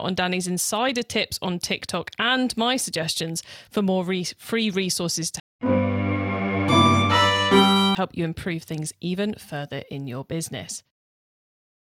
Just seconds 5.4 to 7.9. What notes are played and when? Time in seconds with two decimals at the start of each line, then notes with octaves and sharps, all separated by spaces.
5.63 G2 B3 C5
6.68 F#1 B3 E4 D6
7.10 B4 D5 A#5 E6 A#6
7.51 G3 G5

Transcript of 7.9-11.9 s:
help you improve things even further in your business.